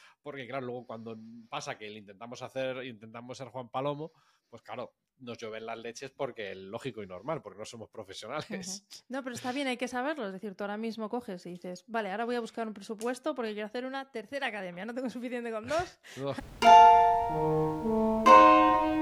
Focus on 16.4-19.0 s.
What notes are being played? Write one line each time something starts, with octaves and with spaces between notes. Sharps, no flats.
A#4 F5 A5
D#3
A3
D#4 C5 F#5 A#5
D#4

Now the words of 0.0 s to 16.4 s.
porque claro, luego cuando pasa que le intentamos hacer, intentamos ser Juan Palomo, pues claro, nos llueven las leches porque es lógico y normal, porque no somos profesionales. No, pero está bien, hay que saberlo. Es decir, tú ahora mismo coges y dices, vale, ahora voy a buscar un presupuesto porque quiero hacer una tercera academia, no tengo suficiente con dos.